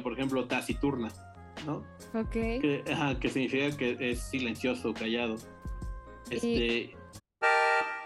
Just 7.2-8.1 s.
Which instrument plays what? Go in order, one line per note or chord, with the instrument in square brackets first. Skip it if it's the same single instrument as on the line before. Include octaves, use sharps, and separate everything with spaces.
[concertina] G4 A#4 D#5 G5 A5 F6